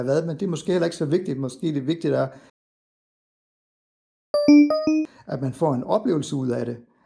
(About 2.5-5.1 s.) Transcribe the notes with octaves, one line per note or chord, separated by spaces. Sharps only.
D5
D4
D#5
D#4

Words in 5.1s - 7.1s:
at man får en oplevelse ud af det.